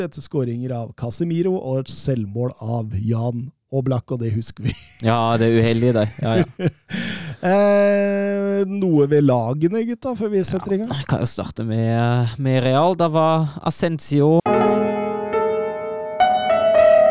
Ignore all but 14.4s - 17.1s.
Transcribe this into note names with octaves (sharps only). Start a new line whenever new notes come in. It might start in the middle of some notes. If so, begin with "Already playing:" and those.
B2 G#3 G#4
A4
G#4
A4
F#5
E5
D#5
E5